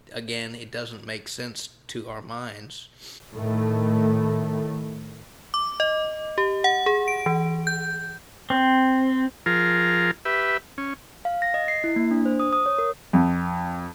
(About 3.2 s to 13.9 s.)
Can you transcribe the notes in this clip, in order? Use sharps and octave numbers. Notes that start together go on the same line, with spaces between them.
A2 D#3 A3
D6
D#5
G4
F#5
G#4
D7
E3
G6
C4
F3 F4 G#4 A#4
G4 B4 E5
C#4
F5
A#6
D#5
C7
E4
A#3
D4
C5
D#6
D#6
C#5
A#4
F2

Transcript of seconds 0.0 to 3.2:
again, it doesn't make sense to our minds